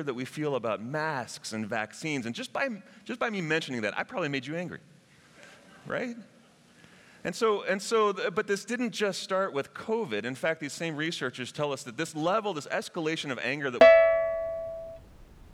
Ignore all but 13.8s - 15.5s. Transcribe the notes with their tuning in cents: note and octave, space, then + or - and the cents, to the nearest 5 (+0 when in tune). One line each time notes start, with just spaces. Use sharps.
C#5 +45 E5 +0